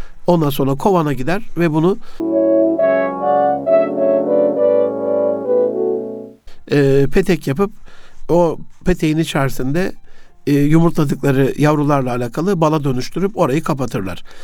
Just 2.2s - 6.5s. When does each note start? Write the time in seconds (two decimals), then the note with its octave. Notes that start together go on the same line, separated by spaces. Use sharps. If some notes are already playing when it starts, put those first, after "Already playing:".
Already playing: A2 F#3 C#4 E4
2.32 C#5 E5
2.77 C#2 C#3 F#3 C#4 C#5 E5
3.22 D5 F#5
3.66 C#3 F#3 A3 D4 C#5 E5
3.96 C#5 E5
4.26 B4 D5
4.55 A2 G3 C#4 B4 D5
5.00 B4 D5
5.44 B2 A3 C#4 E4 G4 B4
5.74 F#4 A4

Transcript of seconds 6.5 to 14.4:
e, petek yapıp o peteğin içerisinde e, yumurtladıkları yavrularla alakalı bala dönüştürüp orayı kapatırlar.